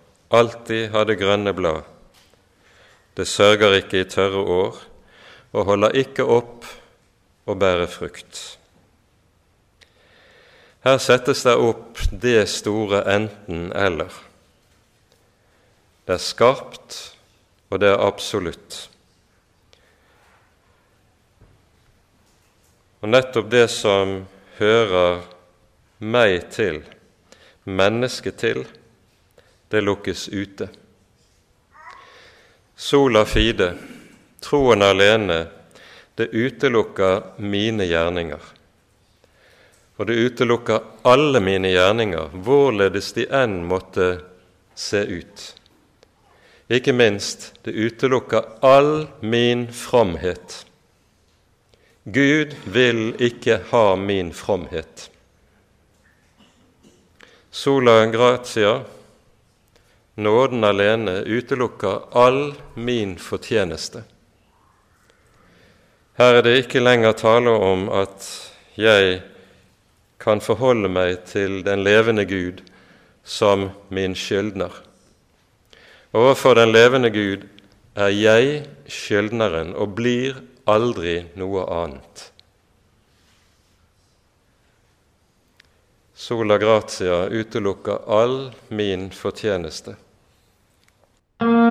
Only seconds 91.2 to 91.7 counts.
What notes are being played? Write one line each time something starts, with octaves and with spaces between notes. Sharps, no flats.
A#3